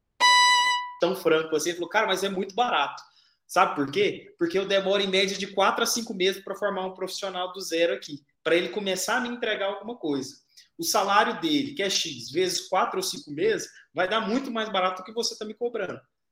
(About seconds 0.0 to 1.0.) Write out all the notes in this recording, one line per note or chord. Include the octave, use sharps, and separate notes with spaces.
B5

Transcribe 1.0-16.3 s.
tão franco assim, ele falou, cara, mas é muito barato. Sabe por quê? Porque eu demoro em média de quatro a cinco meses para formar um profissional do zero aqui, para ele começar a me entregar alguma coisa. O salário dele, que é X, vezes quatro ou cinco meses, vai dar muito mais barato do que você está me cobrando.